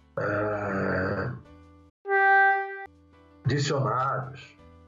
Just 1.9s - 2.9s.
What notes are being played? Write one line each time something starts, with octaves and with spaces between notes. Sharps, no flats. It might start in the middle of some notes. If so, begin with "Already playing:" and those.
G4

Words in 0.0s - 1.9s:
é,